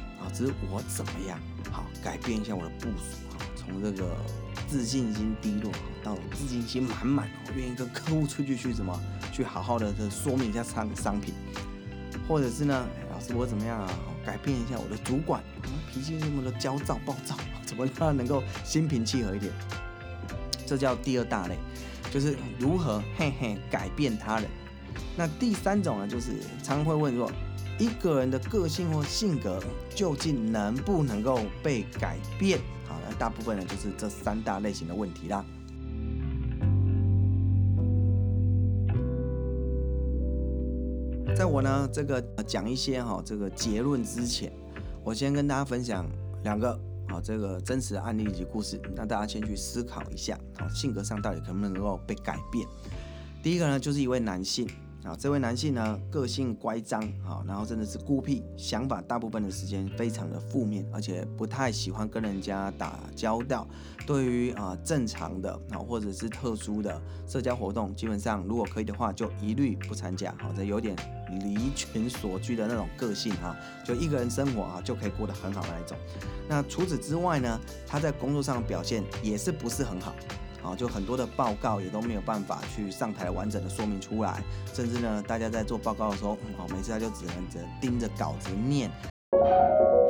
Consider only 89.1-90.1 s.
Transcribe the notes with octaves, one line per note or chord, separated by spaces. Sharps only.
C#5
F5
F#5
F5
D#5
C#5
B4